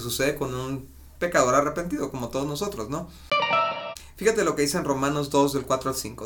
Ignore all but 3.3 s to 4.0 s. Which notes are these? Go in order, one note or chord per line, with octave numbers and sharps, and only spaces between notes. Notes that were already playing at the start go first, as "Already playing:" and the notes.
D5
A#5
E5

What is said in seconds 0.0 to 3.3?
sucede con un pecador arrepentido, como todos nosotros, ¿no?